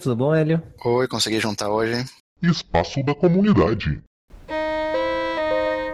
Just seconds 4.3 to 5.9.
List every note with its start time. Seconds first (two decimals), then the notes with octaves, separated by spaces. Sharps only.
4.49 D#4
4.94 E4 C5
5.37 D#4 D#5
5.51 C5
5.66 D#5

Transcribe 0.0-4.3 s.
Tudo bom, Hélio? Oi, consegui juntar hoje. Espaço da comunidade.